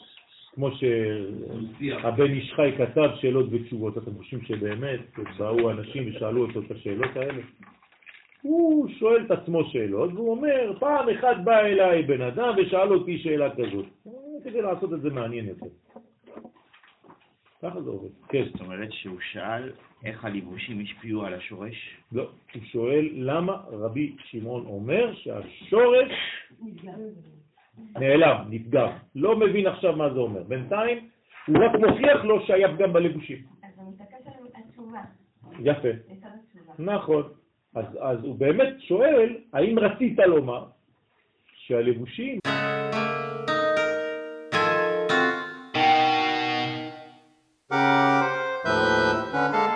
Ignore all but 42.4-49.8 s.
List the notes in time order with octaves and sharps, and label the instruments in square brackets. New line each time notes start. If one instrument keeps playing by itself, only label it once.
[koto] C#3 G#3 A4 E5 F#5
A3 A#3
D#4
A#4
D#3 F3 A4 G#5
C4 F4 F#4
[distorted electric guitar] B2 [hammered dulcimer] D#3
[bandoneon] C#3 G4 A#4 F#5 D6
C5
D#2 A2 F3 B4 E5 G6
D3 C#4 B4
G#3 A#3 A4 F5 A5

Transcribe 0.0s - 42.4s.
כמו שהבן איש חי כתב שאלות ותשובות, אתם חושבים שבאמת באו אנשים ושאלו אותו את השאלות האלה? הוא שואל את עצמו שאלות, והוא אומר, פעם אחת בא אליי בן אדם ושאל אותי שאלה כזאת. כדי לעשות את זה מעניין יותר. ככה זה עובד. כן. זאת אומרת שהוא שאל איך הלבושים השפיעו על השורש. לא, הוא שואל למה רבי שמעון אומר שהשורש נעלם, נפגע. לא מבין עכשיו מה זה אומר. בינתיים הוא רק מוכיח לו שהיה פגם בלבושים. אז הוא מתעקש על התשובה, יפה. נכון. אז, אז הוא באמת שואל, האם רצית לומר שהלבושים